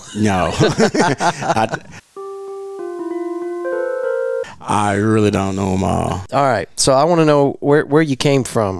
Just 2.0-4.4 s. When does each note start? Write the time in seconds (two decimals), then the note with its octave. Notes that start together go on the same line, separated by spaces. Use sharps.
2.17 G4
2.48 G4
2.79 F4
2.99 E4
3.11 F4
3.42 F4
3.65 C5
3.72 A4 B4
4.03 A#4 C5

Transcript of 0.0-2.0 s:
no I,